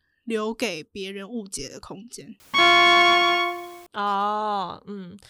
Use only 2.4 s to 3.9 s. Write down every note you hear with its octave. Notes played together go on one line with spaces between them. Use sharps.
F4 C#6